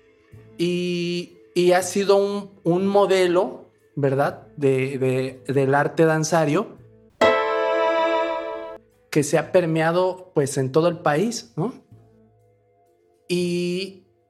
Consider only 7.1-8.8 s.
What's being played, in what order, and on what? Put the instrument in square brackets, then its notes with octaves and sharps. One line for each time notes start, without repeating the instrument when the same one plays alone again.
[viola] E4 [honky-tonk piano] A4 C5 [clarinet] D5 [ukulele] E5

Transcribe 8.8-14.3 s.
que se ha permeado pues en todo el país, ¿no? Y